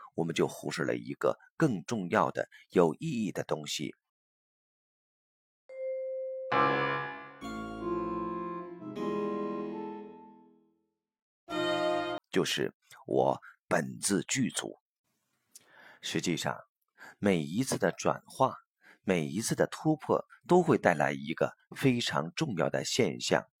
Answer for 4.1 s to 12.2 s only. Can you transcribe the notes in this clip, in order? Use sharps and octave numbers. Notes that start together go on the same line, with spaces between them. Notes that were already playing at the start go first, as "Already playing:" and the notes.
C5
C#2 E4 F#4 D6
A1 F5 C#6
F3 E4 F4
G#2 C3 E5
E2 G3 G#3 F4
A4
F3 D#4 D#5 F5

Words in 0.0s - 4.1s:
我们就忽视了一个更重要的、有意义的东西，